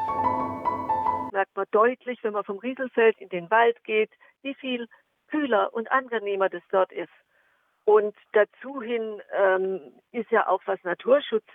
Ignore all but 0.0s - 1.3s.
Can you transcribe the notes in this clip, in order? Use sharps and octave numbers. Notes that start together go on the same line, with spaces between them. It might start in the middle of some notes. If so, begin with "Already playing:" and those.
Already playing: A5
C#6
A5
B5
C#6
B5
A5
B5